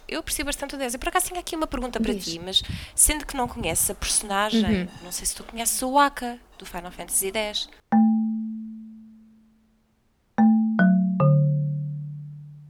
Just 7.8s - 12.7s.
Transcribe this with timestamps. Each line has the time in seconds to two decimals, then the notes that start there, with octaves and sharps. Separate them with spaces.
7.92 A3
10.38 A3
10.79 F#3
11.20 D3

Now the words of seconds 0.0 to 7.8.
Eu aprecio bastante o 10. Eu por acaso tenho aqui uma pergunta para Diz. ti, mas sendo que não conheces a personagem, Uhum. não sei se tu conheces o Waka do Final Fantasy X.